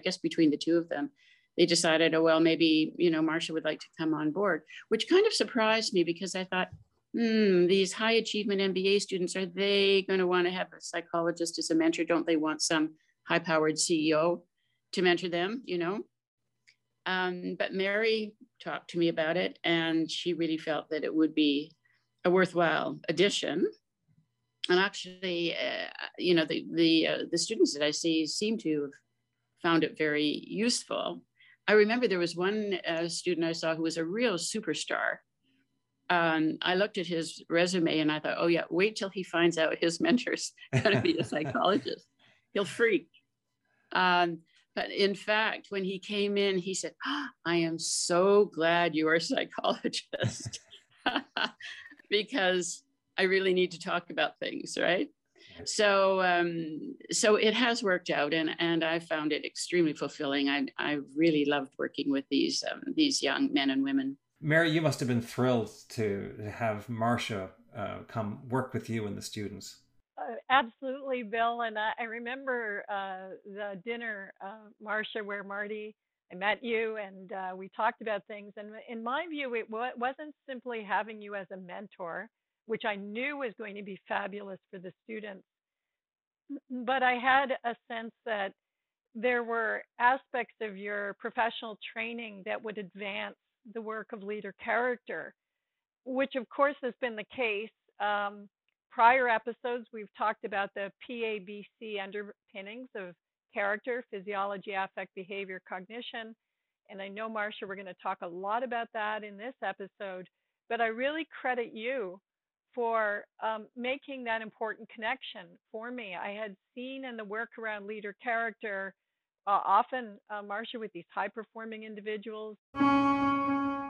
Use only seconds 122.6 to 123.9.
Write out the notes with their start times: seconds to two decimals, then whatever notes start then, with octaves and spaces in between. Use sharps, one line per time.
122.77 C#4
123.46 C#4